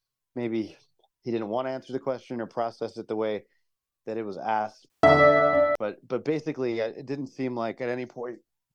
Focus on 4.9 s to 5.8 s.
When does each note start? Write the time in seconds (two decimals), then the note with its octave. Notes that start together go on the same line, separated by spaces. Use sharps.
5.03 D3 E5
5.19 D4
5.36 D4
5.53 D4